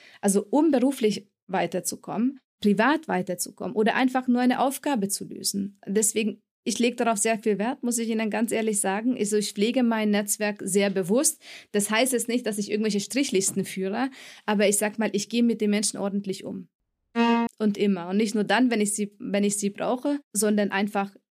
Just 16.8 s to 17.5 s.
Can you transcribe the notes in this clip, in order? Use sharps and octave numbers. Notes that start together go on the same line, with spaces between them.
A#3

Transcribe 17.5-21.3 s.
Und immer. Und nicht nur dann, wenn ich sie, wenn ich sie brauche, sondern einfach